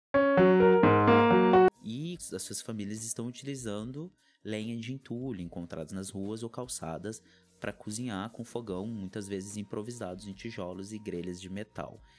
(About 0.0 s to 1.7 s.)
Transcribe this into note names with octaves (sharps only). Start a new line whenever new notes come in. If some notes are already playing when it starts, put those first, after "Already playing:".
C#4
F#3
A#4
G#2
A#3
F#3
F#4